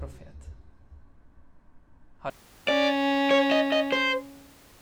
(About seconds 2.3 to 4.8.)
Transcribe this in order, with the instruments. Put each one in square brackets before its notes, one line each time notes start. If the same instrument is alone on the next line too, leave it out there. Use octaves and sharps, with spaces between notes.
[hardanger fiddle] C#4 [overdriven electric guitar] D5
[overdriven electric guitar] C#5
D#5
D#5
C5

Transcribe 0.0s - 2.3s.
profet. Har